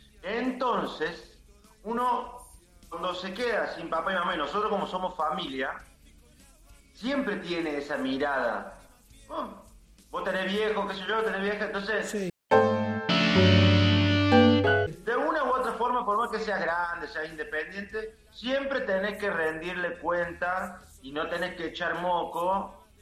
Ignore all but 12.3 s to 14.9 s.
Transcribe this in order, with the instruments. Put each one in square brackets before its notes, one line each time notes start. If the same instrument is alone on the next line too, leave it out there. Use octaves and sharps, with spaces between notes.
[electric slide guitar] G#2 A3 D#5 [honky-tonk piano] A4 C5 G5
[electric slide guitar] F3 A3 C#4 [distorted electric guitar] D4 E5
[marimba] G2 [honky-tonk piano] F#3
[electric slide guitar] A3 A#3 [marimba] B4 [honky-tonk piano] G5
[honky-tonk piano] G#4 F#6 [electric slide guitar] C#5 E5 F5